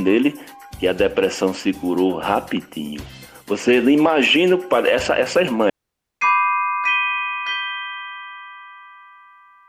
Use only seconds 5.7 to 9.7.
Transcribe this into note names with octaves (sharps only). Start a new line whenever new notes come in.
B5 D6 G6 C7 D#7
G6 B6 D#7 G7
G6 B6 D#7 G7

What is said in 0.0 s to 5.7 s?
nele que a depressão se curou rapidinho. Você imagina essa, essa irmã